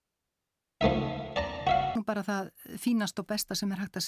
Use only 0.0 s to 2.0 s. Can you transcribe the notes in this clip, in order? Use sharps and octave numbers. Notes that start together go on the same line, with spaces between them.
F3 A3 D#4 E5
D5 A5 A#5
F#4 E5 F5